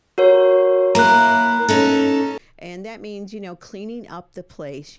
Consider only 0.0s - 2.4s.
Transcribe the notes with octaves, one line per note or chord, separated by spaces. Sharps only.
F#4 A#4 C#5
A#3 E4 A#5 F#6
C#4 D#4 A4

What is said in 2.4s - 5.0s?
And that means, you know, cleaning up the place.